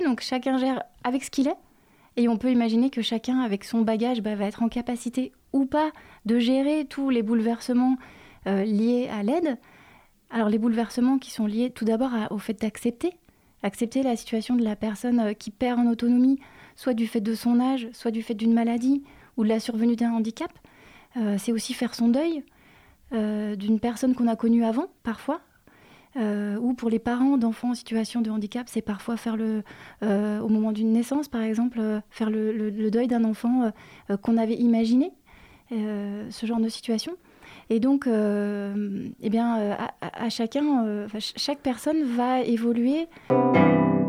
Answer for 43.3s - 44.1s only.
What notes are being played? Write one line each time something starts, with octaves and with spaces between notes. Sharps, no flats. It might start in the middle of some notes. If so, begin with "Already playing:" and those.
Already playing: C3 B3 D4
G2 E3 G3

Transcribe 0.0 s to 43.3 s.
Donc chacun gère avec ce qu'il est. Et on peut imaginer que chacun, avec son bagage, bah, va être en capacité ou pas de gérer tous les bouleversements liés à l'aide. Alors les bouleversements qui sont liés tout d'abord au fait d'accepter, accepter la situation de la personne euh, qui perd en autonomie, soit du fait de son âge, soit du fait d'une maladie ou de la survenue d'un handicap. Euh, c'est aussi faire son deuil euh, d'une personne qu'on a connue avant, parfois. ou pour les parents d'enfants en situation de handicap, c'est parfois faire le, au moment d'une naissance, par exemple, faire le deuil d'un enfant qu'on avait imaginé, ce genre de situation. Et donc, euh, eh bien, euh, à, chacun, euh, chaque personne va évoluer